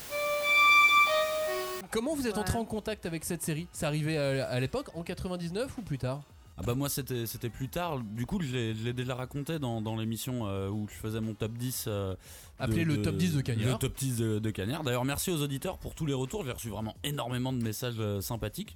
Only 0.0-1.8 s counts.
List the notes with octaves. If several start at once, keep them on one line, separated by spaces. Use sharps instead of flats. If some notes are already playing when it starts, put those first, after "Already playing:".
D5
D6
D#5
F#4